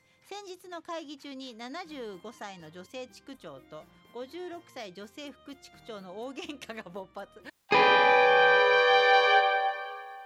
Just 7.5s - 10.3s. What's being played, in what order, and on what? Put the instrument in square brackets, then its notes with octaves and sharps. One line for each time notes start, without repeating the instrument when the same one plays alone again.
[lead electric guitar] G#4 B4 [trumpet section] C#5 D5 G5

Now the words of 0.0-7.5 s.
先日の会議中に75歳の女性地区長と56歳女性副地区長の大喧嘩が勃発。